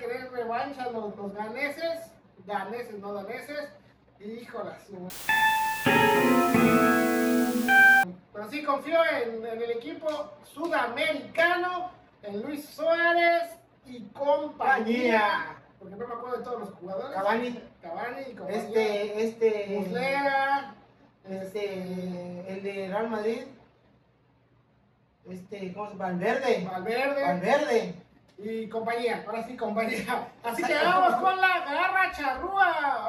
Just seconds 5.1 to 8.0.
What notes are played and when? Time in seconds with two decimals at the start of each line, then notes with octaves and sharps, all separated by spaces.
5.29 A5
5.86 C#4 G#4 A4 G#5 A#5
6.15 B3 C4 F4
6.54 A3 B3 E4
7.68 G5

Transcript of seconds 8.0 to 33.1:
pero sí confío en, en el equipo sudamericano, en Luis Suárez y compañía. Porque no me acuerdo de todos los jugadores. Cavani. Cavani y compañía. Este, este. Muslera, Este. El de Real Madrid. Este, ¿cómo se llama? Valverde. Valverde. Valverde. Y compañía, ahora sí compañía. Así que vamos con la garra charrúa.